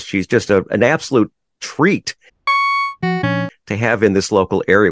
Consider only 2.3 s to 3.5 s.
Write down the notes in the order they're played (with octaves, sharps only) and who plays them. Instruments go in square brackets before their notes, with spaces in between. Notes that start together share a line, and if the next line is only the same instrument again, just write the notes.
[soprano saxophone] C#6
[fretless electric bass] F3 [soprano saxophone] F#4
[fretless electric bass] A#2 F3 D4 [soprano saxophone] C#4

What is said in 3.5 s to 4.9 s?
to have in this local area.